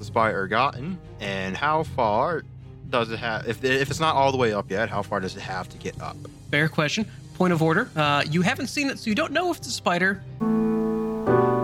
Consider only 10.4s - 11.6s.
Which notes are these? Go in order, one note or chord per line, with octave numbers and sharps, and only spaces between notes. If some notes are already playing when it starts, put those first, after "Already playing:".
Already playing: E3 A3 B3
B2 B3 D4 G4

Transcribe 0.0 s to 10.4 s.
spider gotten, and how far does it have? If if it's not all the way up yet, how far does it have to get up? Fair question. Point of order. Uh, you haven't seen it, so you don't know if it's a spider.